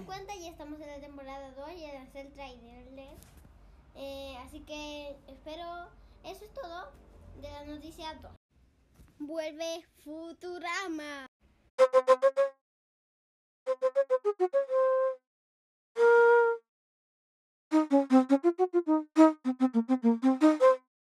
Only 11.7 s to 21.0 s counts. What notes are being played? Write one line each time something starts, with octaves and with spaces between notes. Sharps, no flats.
C5
C5
C5
C#5
C#5
C5
C5
C#5
C5
G#4
F#4
C#5
C5
A#4
D#4
C#4
C4
C#4
F4
F#4
F4
D#4
D#4
C4
C4
A#3
C4
A#3
C4
D#4
C5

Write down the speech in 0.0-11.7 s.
cuenta, ya estamos en la temporada 2 y en hacer trailer. Eh, así que espero. Eso es todo de la noticia 2. Vuelve Futurama.